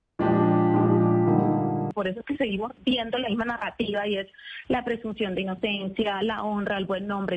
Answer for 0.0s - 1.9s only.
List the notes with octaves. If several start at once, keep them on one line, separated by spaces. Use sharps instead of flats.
A#2 F3 G#3 D4 G4
A#2 F3 G#3 D4 G4
D3 G3 A#3 D#4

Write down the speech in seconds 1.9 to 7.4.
por eso es que seguimos viendo la misma narrativa y es la presunción de inocencia, la honra, el buen nombre.